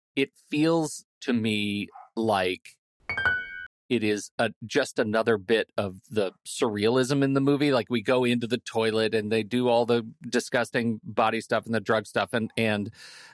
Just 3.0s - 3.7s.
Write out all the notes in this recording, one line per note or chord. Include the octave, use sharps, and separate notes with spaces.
C#7
G6
F#6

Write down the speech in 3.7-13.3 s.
it is a, just another bit of the surrealism in the movie. Like we go into the toilet and they do all the disgusting body stuff and the drug stuff, and and